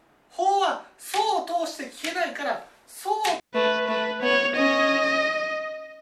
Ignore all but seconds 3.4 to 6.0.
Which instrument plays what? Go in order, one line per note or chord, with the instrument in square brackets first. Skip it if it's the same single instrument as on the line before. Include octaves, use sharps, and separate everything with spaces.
[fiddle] A3 [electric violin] B4
[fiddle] A3 [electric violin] B4
[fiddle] B3 [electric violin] C#5
[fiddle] C#4 [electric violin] D#5